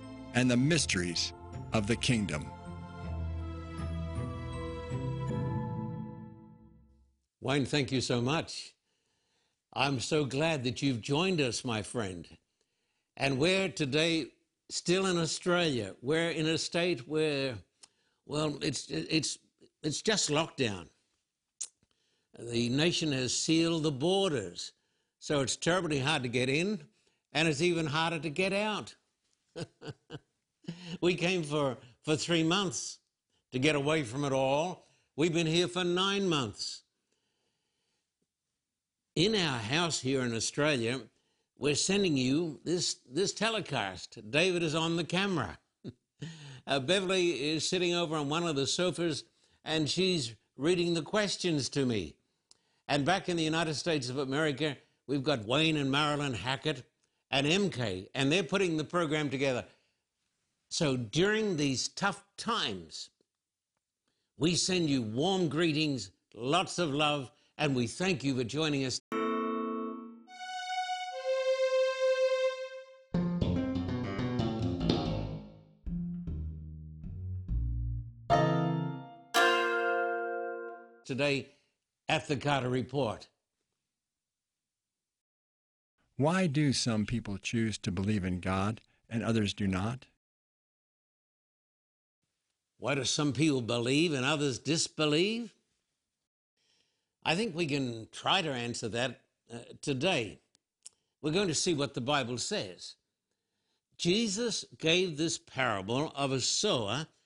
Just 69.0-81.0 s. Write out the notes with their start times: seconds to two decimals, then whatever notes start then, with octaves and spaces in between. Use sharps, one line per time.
69.12 A#3 C4 E4 A4 C#6 E6
70.26 F#5
71.09 C5
73.14 F3
73.41 F2
73.56 C4
73.75 F#2
73.88 B2
74.03 G2
74.19 B2
74.39 A2
74.62 F2
74.80 A1
74.93 D#2
75.05 G#1
75.86 F3
76.27 D#2
77.04 F#2
77.48 A#1
78.30 C#3 E3 A#3 C4 A4 D#5 F5
79.34 A#3 F4 C5